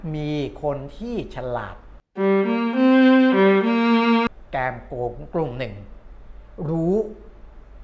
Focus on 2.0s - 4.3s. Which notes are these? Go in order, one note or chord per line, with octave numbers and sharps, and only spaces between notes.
G3
A#3
C4
G3
A#3